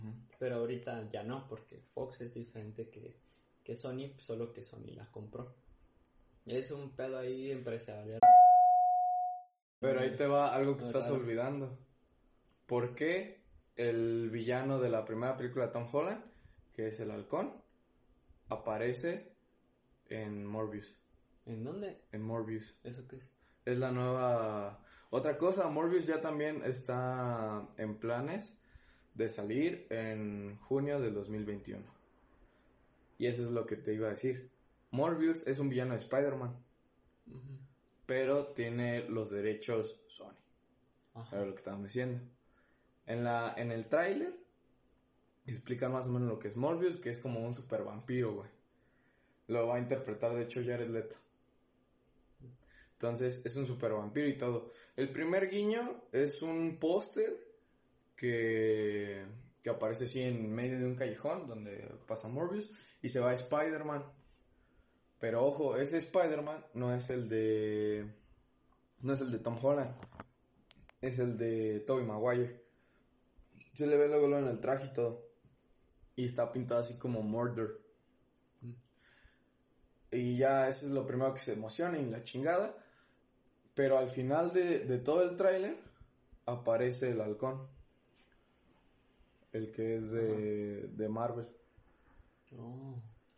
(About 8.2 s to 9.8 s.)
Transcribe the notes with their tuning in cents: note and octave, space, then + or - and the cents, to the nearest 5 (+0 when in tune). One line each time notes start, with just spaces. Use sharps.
F#5 -35